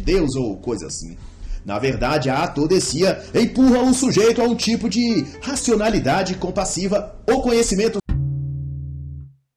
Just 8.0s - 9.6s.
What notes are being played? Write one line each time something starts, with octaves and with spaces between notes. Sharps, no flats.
D#2 C#3